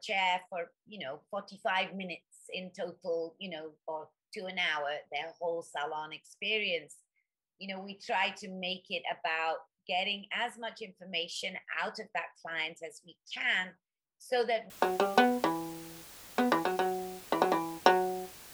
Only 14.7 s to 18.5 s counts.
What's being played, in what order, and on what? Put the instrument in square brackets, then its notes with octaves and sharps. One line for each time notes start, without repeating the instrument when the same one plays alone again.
[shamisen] F#3
G3
B3
E3
B3
E3
F#3
F#3
E3
F#3
E3
F#3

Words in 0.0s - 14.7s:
chair for you know 45 minutes in total you know or to an hour, their whole salon experience. You know, we try to make it about getting as much information out of that client as we can so that